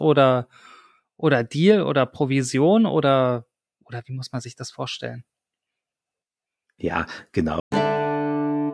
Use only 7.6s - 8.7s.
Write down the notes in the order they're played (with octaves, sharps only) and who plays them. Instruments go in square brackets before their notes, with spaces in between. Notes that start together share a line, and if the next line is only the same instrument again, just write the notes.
[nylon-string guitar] D3 D4 D5 E5